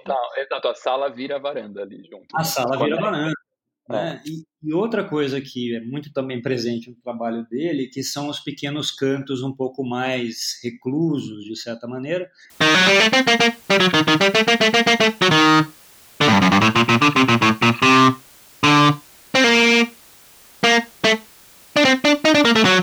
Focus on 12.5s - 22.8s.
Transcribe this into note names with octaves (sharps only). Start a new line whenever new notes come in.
D#3
F#3
G3
A3
C4
A#3
A#3
G3
F#3
D#3
D#3
G3
A3
A#3
A3
A#3
A#3
A3
F#3
D#3
D3
A2
G2
F#2
G2
A2
A#2
A#2
D3
C3
A#2
A2
A#2
C3
D3
C4
A#3
A#3
A3
D4
C4
D4
D#4
D4
A#3
A3
F#3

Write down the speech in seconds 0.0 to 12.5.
Total, exato. A sala vira varanda ali junto. A sala vira varanda. Né? É. E, e, outra coisa que é muito também presente no trabalho dele, que são os pequenos cantos um pouco mais reclusos, de certa maneira,